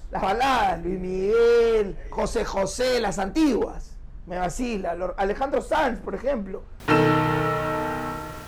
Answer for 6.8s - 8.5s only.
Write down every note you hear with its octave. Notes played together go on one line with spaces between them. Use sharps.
B1 D#3 A4 E7